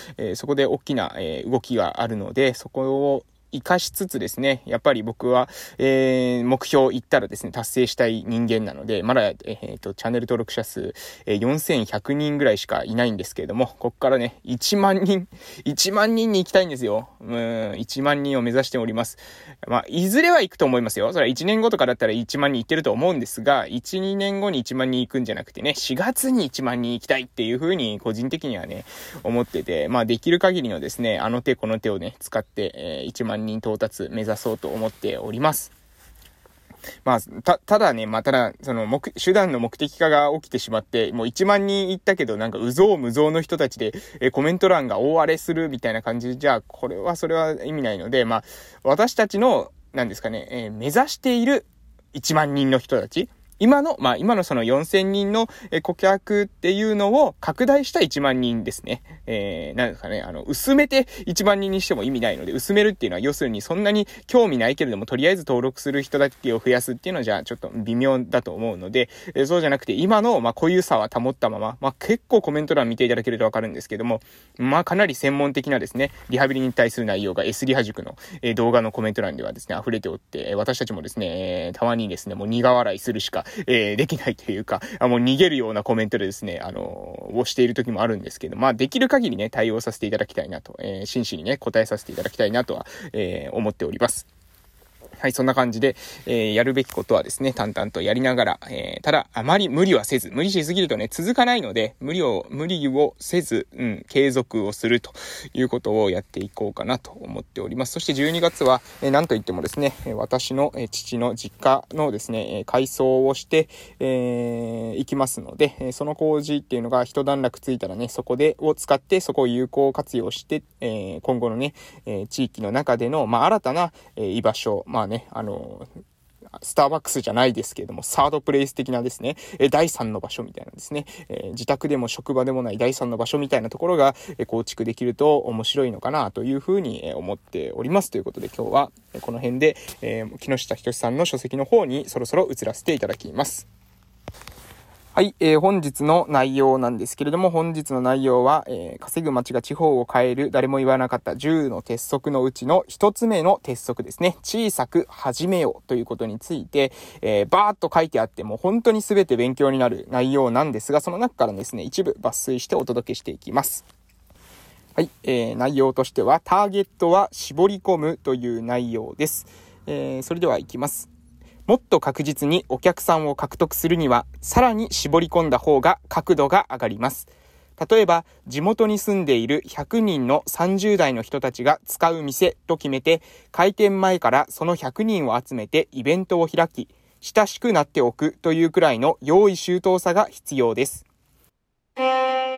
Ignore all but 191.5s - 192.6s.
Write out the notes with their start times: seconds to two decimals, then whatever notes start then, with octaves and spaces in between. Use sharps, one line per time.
191.97 C4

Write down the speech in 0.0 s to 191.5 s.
えー、そこで大きな、え動きがあるので、そこを、活かしつつですね、やっぱり僕は、えー、目標行ったらですね、達成したい人間なので、まだ、えっ、ー、と、チャンネル登録者数、えー、4100人ぐらいしかいないんですけれども、こっからね、1万人、1万人に行きたいんですよ。うん、1万人を目指しております。まあ、いずれは行くと思いますよ。それは1年後とかだったら1万人行ってると思うんですが、1、2年後に1万人行くんじゃなくてね、4月に1万人行きたいっていうふうに、個人的にはね、思ってて、まあ、できる限りのですね、あの手この手をね、使って、えー、1万人人到達目指そうと思っております。まあ、た、ただね、まあ、ただ、その、目、手段の目的化が起きてしまって、もう1万人行ったけど、なんか、うぞう無造の人たちで、えコメント欄が大荒れするみたいな感じじゃ、これは、それは意味ないので、まあ、私たちの、なんですかね、えー、目指している 1万人の人たち、今の、まあ、今のその4000人の 顧客っていうのを拡大した1万人ですね。えー、なんですかね、あの、薄めて1万人にしても意味ないので、薄めるっていうのは要するにそんなに興味ないけれども、とりあえず登録する人だけを増やすっていうのはじゃあちょっと微妙だと思うので、え、そうじゃなくて今の、まあ、固有さは保ったまま、まあ、結構コメント欄見ていただけるとわかるんですけども、まあ、かなり専門的なですね、リハビリに対する内容が S リハ塾の、え、動画のコメント欄ではですね、溢れておって、私たちもですね、え、たまにですね、もう苦笑いするしか、えー、できないというか、あもう逃げるようなコメントでですね、あの をしている時もあるんですけど、まあ、できる限りね、対応させていただきたいなと、えー、真摯にね、答えさせていただきたいなとは、えー、思っております。はい、そんな感じで、えー、やるべきことはですね、淡々とやりながら、えー、ただ、あまり無理はせず、無理しすぎるとね、続かないので、無理を、無理をせず、うん、継続をするということをやっていこうかなと思っております。そして12月は、えー、なんといってもですね、私の、え、父の実家のですね、改装をして、えー、いきますので、その工事っていうのが一段落ついたらね、そこで、を使って、そこを有効活用して、え今後のね、え地域の中での、まあ、新たな、え居場所、まあね、ね、あの、スターバックスじゃないですけれども、サードプレイス的なですね、え第3の場所みたいなですね、え自宅でも職場でもない第3の場所みたいなところが、え構築できると面白いのかなというふうに思っております。ということで今日はこの辺で、え木下仁さんの書籍の方にそろそろ移らせていただきます。はい、えー、本日の内容なんですけれども、本日の内容は、えー、稼ぐ街が地方を変える、誰も言わなかった10の鉄則のうちの一つ目の鉄則ですね。小さく始めようということについて、えー、バーっと書いてあっても本当に全て勉強になる内容なんですが、その中からですね、一部抜粋してお届けしていきます。はい、えー、内容としては、ターゲットは絞り込むという内容です。えー、それでは行きます。もっと確実にお客さんを獲得するには、さらに絞り込んだ方が角度が上がります。例えば、地元に住んでいる100人の30代の人たちが使う店と決めて、開店前からその100人を集めてイベントを開き、親しくなっておくというくらいの用意周到さが必要です。